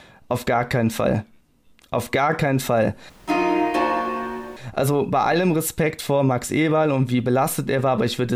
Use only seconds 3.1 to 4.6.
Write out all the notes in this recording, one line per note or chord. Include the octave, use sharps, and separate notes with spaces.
F#3 D#4 F4 A#4
A#3 F#4 C5 D5 A5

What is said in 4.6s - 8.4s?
Also bei allem Respekt vor Max Eberl und wie belastet er war, aber ich würde